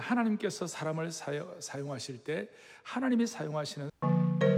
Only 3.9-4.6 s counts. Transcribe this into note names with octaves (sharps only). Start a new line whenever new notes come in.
D3 F3 A#3
D3 F#3 A#4 C5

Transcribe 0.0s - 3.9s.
하나님께서 사람을 사용하실 때 하나님이 사용하시는